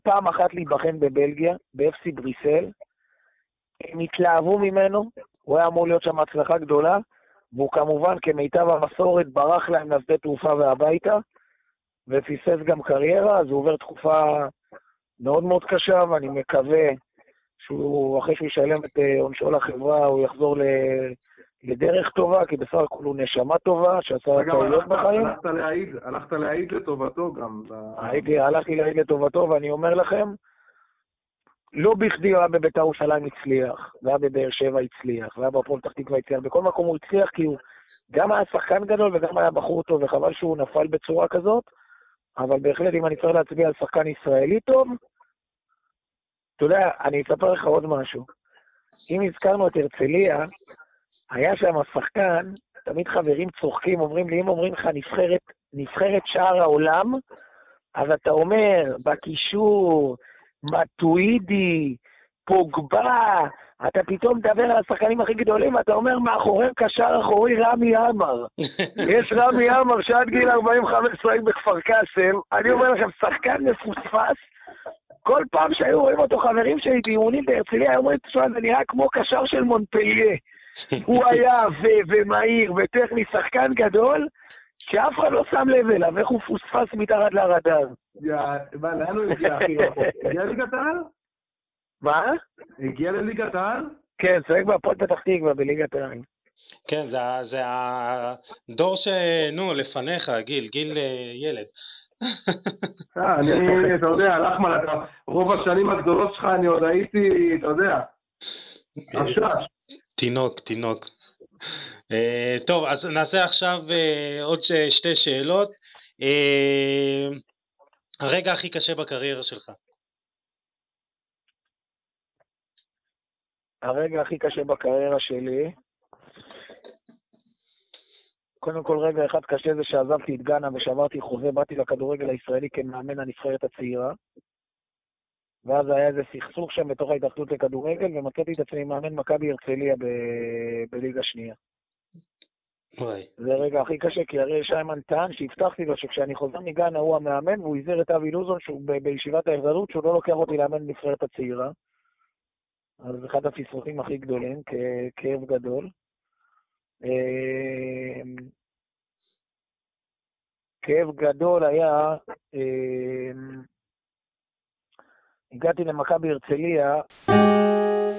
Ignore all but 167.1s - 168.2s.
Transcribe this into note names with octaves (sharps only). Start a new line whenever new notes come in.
G#3 F#4 G4